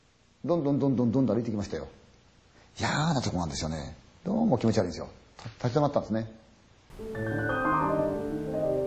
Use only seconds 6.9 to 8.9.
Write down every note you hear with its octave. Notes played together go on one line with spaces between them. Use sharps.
A3
A2 A6
G6
D3
F#6
C4 D#6 G6
D#3 C6 D#6
A#5 D6
G2 A5 C6
D#5
D3
A3
D#3
C4
D#5
C3 D5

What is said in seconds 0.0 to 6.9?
どんどんどんどんどんどん歩いてきましたよ。嫌なとこなんですよね。どうも気持ち悪いんですよ。立ち止まったんですね。